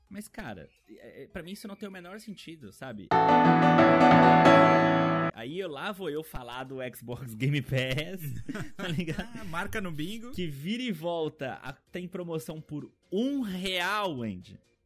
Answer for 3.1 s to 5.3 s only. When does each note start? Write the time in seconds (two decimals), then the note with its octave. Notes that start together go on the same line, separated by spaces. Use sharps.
3.11 A1 F#4 A4
3.28 B3 D4
3.44 E3 B3
3.62 B3 D4
3.78 A1 C#4 E4
4.00 B3 D4
4.11 A1
4.23 D4 F#4
4.45 A1 C#4 E4